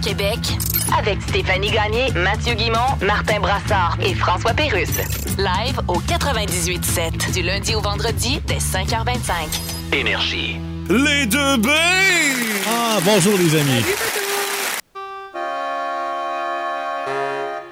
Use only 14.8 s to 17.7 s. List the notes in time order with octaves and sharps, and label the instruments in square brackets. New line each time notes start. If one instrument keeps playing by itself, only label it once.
[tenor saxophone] G4
[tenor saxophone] C#4 [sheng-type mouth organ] F4 D#5 G5
[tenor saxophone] C#3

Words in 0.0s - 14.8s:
Québec avec Stéphanie Gagné, Mathieu Guimont, Martin Brassard et François Pérusse. Live au 98.7 du lundi au vendredi dès 5h25. Énergie. Les deux B! Ah, bonjour les amis.